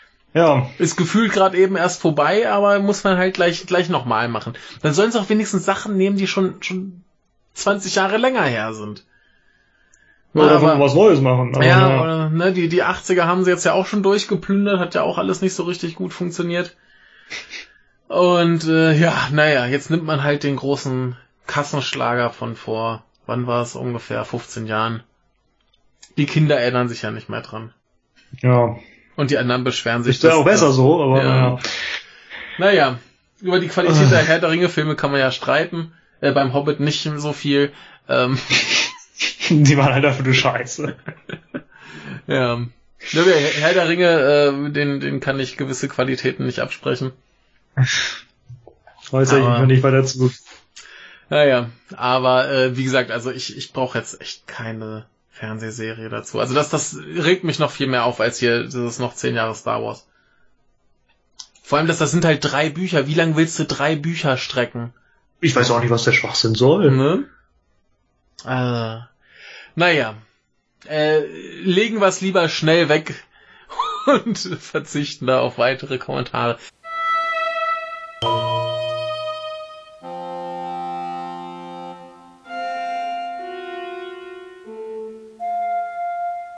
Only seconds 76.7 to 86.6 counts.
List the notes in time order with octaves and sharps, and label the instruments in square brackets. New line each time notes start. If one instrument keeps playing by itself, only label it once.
[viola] E5
[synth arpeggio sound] A#2 [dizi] D#5 [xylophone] B5 G7
[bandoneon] F3 C4
[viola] C4 F5
F4 F#4
A3
[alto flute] F5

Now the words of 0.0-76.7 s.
Ja, Ist gefühlt gerade eben erst vorbei, aber muss man halt gleich gleich nochmal machen. Dann sollen sie auch wenigstens Sachen nehmen, die schon schon 20 Jahre länger her sind. oder Aber- einfach mal was Neues machen. Aber, ja, ja. oder ne, die die 80er haben sie jetzt ja auch schon durchgeplündert, hat ja auch alles nicht so richtig gut funktioniert. Und äh, ja, naja, jetzt nimmt man halt den großen Kassenschlager von vor, wann war es ungefähr 15 Jahren. Die Kinder erinnern sich ja nicht mehr dran. ja. Und die anderen beschweren sich. Ist ja auch besser dass- so, aber Ja. naja. Naja, über die Qualität der Herr der Ringe Filme kann man ja streiten. Äh, beim Hobbit nicht so viel. Ähm, Die waren halt dafür eine Scheiße. ja. Ja, Herr der Ringe, äh, den, den kann ich gewisse Qualitäten nicht absprechen. Weiß ich Aber- noch nicht weiter zu. Naja, aber äh, wie gesagt, also ich, ich brauche jetzt echt keine Fernsehserie dazu. Also das, das regt mich noch viel mehr auf als hier dieses noch zehn Jahre Star Wars. Vor allem, dass das sind halt drei Bücher. Wie lang willst du drei Bücher strecken? Ich weiß auch nicht, was der Schwachsinn soll. Ne? Äh, naja. Äh, legen wir es lieber schnell weg und verzichten da auf weitere Kommentare.